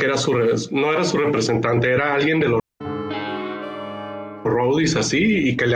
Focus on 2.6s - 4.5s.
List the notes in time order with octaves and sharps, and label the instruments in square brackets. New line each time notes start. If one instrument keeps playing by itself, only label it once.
[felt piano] G#2 D3 [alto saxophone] A4
[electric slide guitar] D#4 G#4
[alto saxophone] F#4
D5